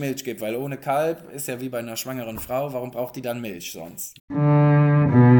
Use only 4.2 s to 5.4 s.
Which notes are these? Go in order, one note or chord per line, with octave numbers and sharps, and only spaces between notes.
D3
B2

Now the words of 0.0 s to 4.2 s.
Milch gibt. Weil ohne Kalb ist ja wie bei einer schwangeren Frau, warum braucht die dann Milch sonst?